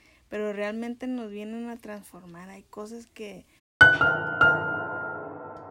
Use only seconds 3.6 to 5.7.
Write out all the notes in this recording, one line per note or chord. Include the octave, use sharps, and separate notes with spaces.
F#6
F6
F6